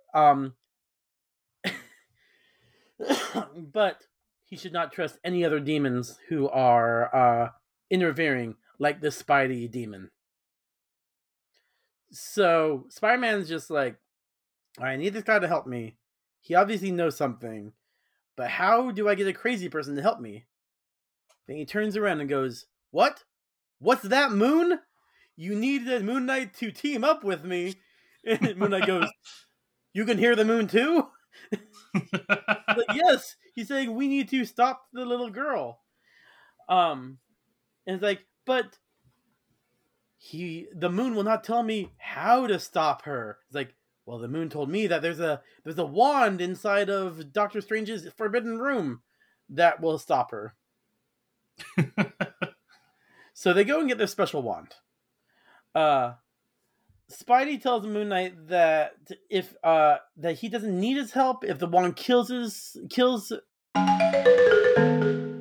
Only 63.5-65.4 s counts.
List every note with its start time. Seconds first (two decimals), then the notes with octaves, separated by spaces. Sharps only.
63.75 F#3 C#4 G#5
63.87 G#5
64.00 E5
64.13 C#5
64.25 B4
64.38 B4
64.46 A4
64.51 G#4
64.64 B4
64.76 D#3 G#3 B3 A4
65.02 G#4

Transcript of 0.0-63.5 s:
um, but he should not trust any other demons who are uh, interfering, like the Spidey demon. So Spider Man's just like, I need this guy to help me. He obviously knows something, but how do I get a crazy person to help me? Then he turns around and goes, What? What's that, Moon? You need the Moon Knight to team up with me. And Moon Knight goes, You can hear the moon too? like, yes, he's saying we need to stop the little girl. Um, and it's like, but he, the moon will not tell me how to stop her. It's like, well, the moon told me that there's a there's a wand inside of Doctor Strange's forbidden room that will stop her. so they go and get their special wand. Uh, Spidey tells Moon Knight that if uh that he doesn't need his help if the wand kills his kills